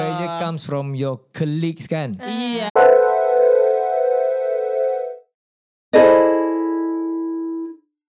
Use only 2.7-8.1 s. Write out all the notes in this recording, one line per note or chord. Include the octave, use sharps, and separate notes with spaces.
A4 B4 C5 E5 F#5
E4 G#4 A4 C5 D5 D#5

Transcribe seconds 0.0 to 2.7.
pressure comes from your colleagues kan. Iya.